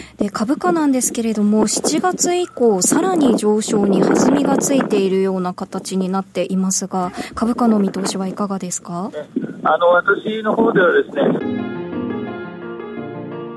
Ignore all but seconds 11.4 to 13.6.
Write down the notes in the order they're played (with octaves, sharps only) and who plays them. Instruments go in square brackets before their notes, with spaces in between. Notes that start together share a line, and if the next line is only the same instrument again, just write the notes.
[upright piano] G#2 B2 [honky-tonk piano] G#4
[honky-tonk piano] F4
F3
[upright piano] G#2 B2 [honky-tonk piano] A#3
[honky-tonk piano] G#4
F4
F3
A#3
G#4
[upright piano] A#2 D3 [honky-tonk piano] F4
[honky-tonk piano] F3
A#3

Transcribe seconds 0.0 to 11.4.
で株価なんですけれども、7月以降、さらに上昇に弾みがついているような形になっていますが、株価の見通しはいかがですか？あの私の方ではですね、